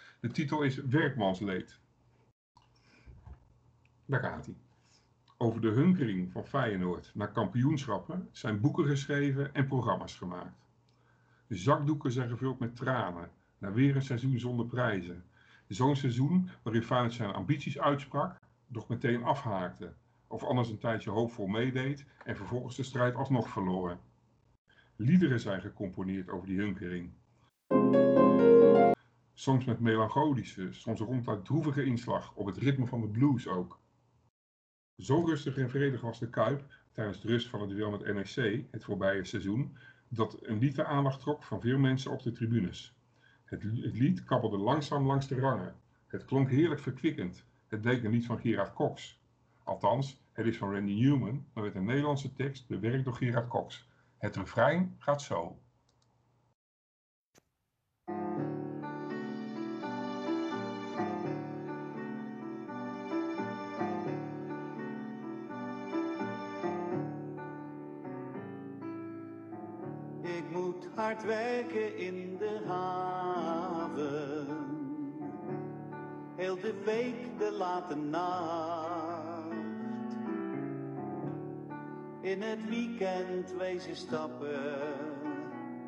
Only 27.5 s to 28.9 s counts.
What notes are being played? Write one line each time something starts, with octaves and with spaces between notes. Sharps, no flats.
C3 F3 G#3 C5
C#5
C3 F3 G#3 C5
A#4
C3 F3 G#3 C#5
F5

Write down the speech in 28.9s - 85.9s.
Soms met melancholische, soms ronduit droevige inslag op het ritme van de blues ook. Zo rustig en vredig was de Kuip tijdens de rust van het duel met NEC het voorbije seizoen, dat een lied de aandacht trok van veel mensen op de tribunes. Het, lied kabbelde langzaam langs de rangen. Het klonk heerlijk verkwikkend. Het bleek een lied van Gerard Cox. Althans, het is van Randy Newman, maar met een Nederlandse tekst bewerkt door Gerard Cox. Het refrein gaat zo. Hard werken in de haven. Heel de week de late nacht. In het weekend wezen stappen.